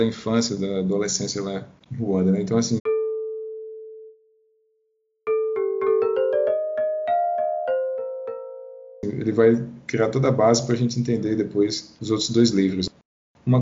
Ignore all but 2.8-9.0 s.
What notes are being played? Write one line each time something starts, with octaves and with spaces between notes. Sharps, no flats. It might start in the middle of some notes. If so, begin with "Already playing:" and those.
A4
A4
G4
G4
A4
A#4
C5
D5
D#5
D#5
F5
D#5
C5
A#4
A#4